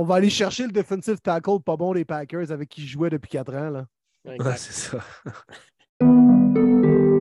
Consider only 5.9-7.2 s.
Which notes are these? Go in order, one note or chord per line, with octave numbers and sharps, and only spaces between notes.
D#3 B3 B4
G3
B3 A4
D#3 G4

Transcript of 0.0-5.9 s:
On va aller chercher le defensive tackle pas bon des Packers avec qui je jouais depuis quatre ans. Là. Ouais, c'est ça.